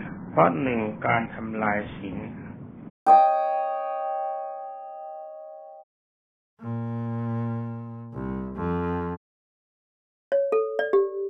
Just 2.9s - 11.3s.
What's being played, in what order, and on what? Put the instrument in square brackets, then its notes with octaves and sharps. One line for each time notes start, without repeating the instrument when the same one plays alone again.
[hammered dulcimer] C#5 D#5 G5
[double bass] A#2
C2
F2
[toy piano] C#5
A4
D5
G4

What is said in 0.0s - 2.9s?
เพราะหนึ่งการทำลายศีล